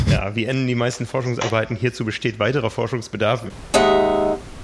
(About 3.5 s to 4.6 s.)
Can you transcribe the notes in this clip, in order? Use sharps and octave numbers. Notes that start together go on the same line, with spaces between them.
D#2 G#3 D#4 E5 F#5